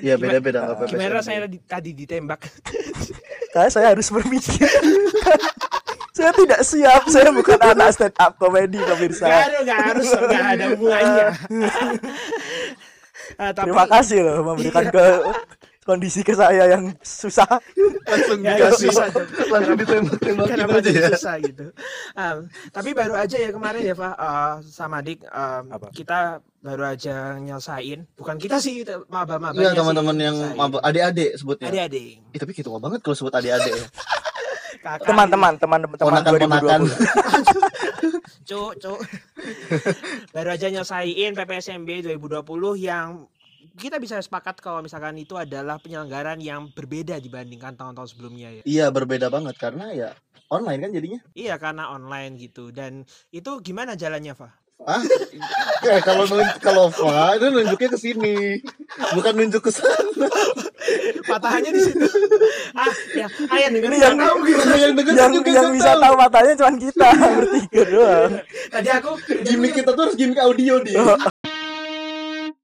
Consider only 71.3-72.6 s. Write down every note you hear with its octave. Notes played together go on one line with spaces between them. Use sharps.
D#4 D#5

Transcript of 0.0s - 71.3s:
Iya, beda-beda nggak PPSMB. Gimana rasanya tadi, tadi ditembak? Karena saya harus berpikir. saya tidak siap saya bukan anak stand up comedy pemirsa Gak ada, gak harus, gak ada hubungannya. Ah, tapi, terima kasih loh memberikan ke kondisi ke saya yang susah langsung Ya, dikasih susah. langsung ditembak-tembakin Kenapa aja ya susah gitu. Um, tapi baru aja ya kemarin ya Pak uh, sama Dik um, Apa? kita baru aja nyelesain. Bukan kita sih, maba-maba. iya teman-teman yang maba- adik-adik sebutnya adik-adik. Eh, tapi kita banget kalau sebut adik-adik ya Kakak, teman-teman teman teman ponakan-ponakan 2020 Cuk, cuk. baru aja nyelesain PPSMB 2020 yang kita bisa sepakat kalau misalkan itu adalah penyelenggaran yang berbeda dibandingkan tahun-tahun sebelumnya ya. iya berbeda banget. Karena ya online kan jadinya. Iya karena online gitu. Dan itu gimana jalannya Fa? ah kalau kalau Fa itu nunjuknya ke sini. Bukan nunjuk ke sana Patahannya di situ. ah, ya, ayo dengerin Ini yang- nggak tahu gitu. yang denger yang juga yang bisa tahu. matanya cuma kita bertiga doang Tadi aku gimmick kita tuh harus gimmick audio di oh,